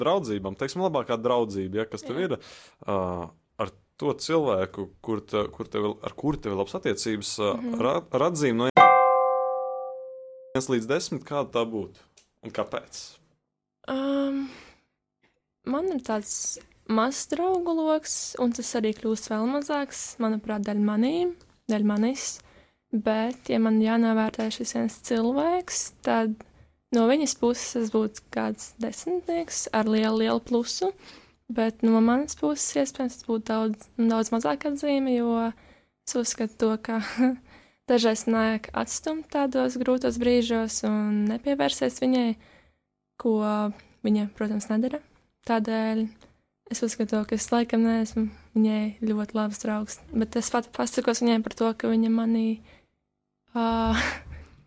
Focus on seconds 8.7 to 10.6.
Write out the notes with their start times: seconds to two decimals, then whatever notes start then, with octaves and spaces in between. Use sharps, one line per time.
8.77 C5 F#5 G5 D6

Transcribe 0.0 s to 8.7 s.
draudzībām, teiksim, labākā draudzība, ja, kas tev ir, uh, ar to cilvēku, kur te, kur tev, ar kuru tev ir labas attiecības, mm -hmm. ra, ar atzīmi no